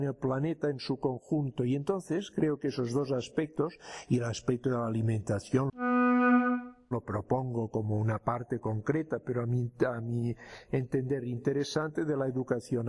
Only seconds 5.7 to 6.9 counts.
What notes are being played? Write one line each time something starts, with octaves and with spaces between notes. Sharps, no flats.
B3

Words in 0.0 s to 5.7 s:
el planeta en su conjunto. Y entonces creo que esos dos aspectos, y el aspecto de la alimentación